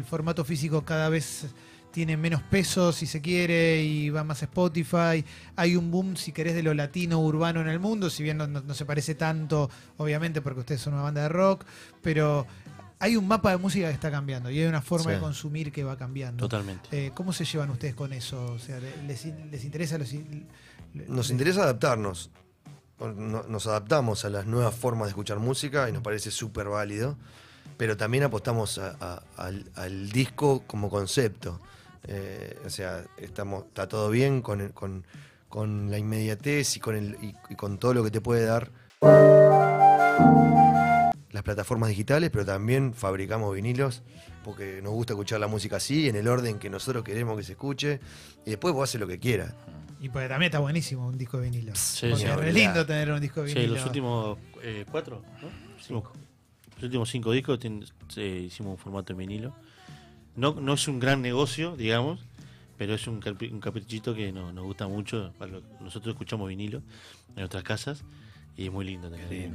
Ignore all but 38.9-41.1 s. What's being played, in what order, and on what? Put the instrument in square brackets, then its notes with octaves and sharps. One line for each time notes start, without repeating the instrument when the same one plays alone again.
[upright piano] D3 G3 D4 A4 [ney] D#5
[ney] G5
F5
G5
F5
[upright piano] F2 D#3 A#3
[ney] F5
G5
F5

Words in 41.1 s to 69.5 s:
las plataformas digitales, pero también fabricamos vinilos porque nos gusta escuchar la música así, en el orden que nosotros queremos que se escuche. Y después vos haces lo que quieras. Y pues también está buenísimo un disco de vinilo. Sí, Porque sí. es re lindo tener un disco de Sí, vinilo. los últimos eh, cuatro, ¿no? Cinco. Los últimos cinco discos ten- eh, hicimos un formato en vinilo. No, no es un gran negocio, digamos, pero es un, capri- un caprichito que no- nos gusta mucho. Nosotros escuchamos vinilo en nuestras casas Y es muy lindo también.